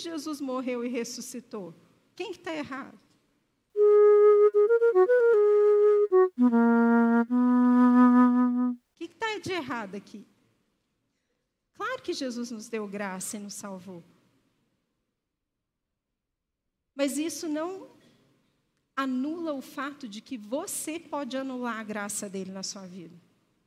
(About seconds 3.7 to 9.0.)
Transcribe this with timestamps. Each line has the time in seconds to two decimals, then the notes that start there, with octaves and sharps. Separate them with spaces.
3.76 G#4
4.54 G#4
4.68 A#4
4.80 A#4
4.94 F#4
5.07 B4
5.20 A#4
5.34 G#4
6.11 F#4
6.38 B3
6.51 A#3
7.29 B3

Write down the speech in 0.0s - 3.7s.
Jesus morreu e ressuscitou? Quem está errado? O